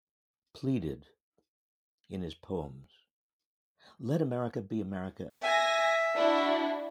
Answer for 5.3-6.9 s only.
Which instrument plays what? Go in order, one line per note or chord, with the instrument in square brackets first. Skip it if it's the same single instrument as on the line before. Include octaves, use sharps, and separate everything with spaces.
[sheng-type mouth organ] E5 [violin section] G#5 A#6
[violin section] D4 E4 F#4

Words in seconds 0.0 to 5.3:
pleaded in his poems Let America be America